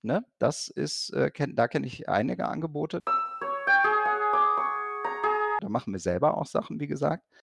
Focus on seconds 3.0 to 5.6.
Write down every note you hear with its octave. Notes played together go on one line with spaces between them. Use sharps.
E6
C#5
G5
G#4
F#5
D6
C#6
A#5
G#4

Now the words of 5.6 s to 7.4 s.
Da machen wir selber auch Sachen, wie gesagt.